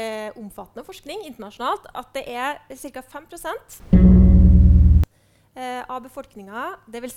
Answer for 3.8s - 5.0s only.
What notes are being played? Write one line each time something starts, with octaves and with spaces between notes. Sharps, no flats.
D#1 A#1 F#3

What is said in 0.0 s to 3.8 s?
omfattende forskning internasjonalt, at det er ca. 5